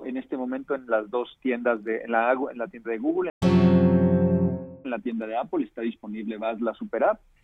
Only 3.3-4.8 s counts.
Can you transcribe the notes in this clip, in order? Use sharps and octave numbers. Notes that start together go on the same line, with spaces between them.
F#2 C3 F3 F#3 C4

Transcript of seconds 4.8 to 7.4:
en la tienda de Apple está disponible vas la Super App